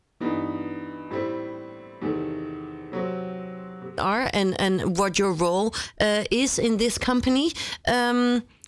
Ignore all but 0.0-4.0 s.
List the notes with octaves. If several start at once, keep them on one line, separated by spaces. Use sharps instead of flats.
G2 E3 B3 D#4
A2 G3 C4 E4
E2 C3 D#3 A3
C3 F#3 C4
C3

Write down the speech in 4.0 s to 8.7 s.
are and, and what your role uh, is in this company. Um,